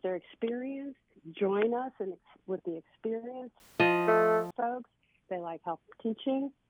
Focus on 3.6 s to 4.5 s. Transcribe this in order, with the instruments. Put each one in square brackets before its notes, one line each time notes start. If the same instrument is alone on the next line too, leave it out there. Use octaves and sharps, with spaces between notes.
[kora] F3 D#5
[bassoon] A3